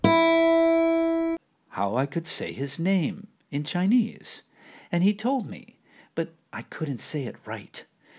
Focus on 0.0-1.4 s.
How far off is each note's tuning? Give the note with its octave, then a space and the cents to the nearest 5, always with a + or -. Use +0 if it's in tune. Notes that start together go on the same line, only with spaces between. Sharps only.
E4 +0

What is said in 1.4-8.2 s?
how I could say his name in Chinese, and he told me, but I couldn't say it right.